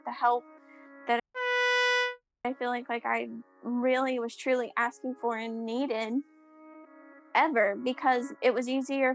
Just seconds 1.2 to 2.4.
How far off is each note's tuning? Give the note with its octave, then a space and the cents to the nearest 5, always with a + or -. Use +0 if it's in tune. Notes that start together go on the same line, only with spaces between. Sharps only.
B4 +0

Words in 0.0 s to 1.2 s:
the help that